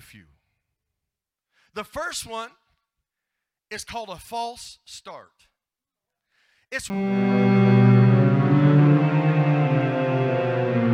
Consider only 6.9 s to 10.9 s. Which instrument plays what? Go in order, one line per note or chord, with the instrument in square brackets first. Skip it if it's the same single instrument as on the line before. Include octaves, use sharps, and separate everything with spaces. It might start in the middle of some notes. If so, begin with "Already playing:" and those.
Already playing: [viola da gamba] G3
[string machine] B2
B2
C#3
[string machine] D3 [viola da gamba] F#3
[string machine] D#3 [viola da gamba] F3
[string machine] D3
C3
C3
B2
A#2